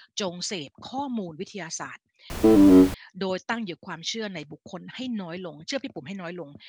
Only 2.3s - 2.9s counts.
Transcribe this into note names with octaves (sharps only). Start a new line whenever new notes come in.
A2
G2
F#2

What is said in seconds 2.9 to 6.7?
โดยตั้งอยู่ความเชื่อในบุคคลให้น้อยลง เชื่อพี่ปุ๋มให้น้อยลง